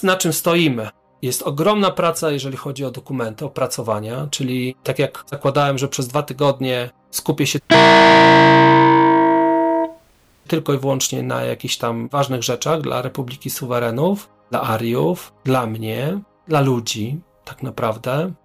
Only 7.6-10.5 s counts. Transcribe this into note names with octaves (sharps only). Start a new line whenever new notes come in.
E4 A#4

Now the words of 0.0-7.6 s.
na czym stoimy? Jest ogromna praca, jeżeli chodzi o dokumenty, opracowania, czyli tak jak zakładałem, że przez dwa tygodnie skupię się